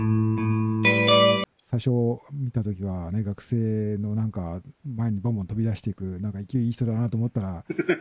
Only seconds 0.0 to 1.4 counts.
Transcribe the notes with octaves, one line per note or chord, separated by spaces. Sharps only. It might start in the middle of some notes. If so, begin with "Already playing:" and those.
Already playing: A2
A2
G3 B4
D5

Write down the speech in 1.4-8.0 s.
最初見た時はね、学生のなんか前にボンボン飛び出していく、なんか勢いいい人だなと思ったら、